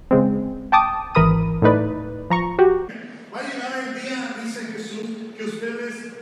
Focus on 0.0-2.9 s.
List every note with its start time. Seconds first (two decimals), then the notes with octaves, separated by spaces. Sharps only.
0.11 C#3 G#3 C4
0.72 G5 A5 D6 D#6
1.15 G#1 E3 A#4 B5 D#6 D#7
1.62 A2 A3 D#4 B4 D5
2.30 F3 A#5 C#6
2.59 F#4 G4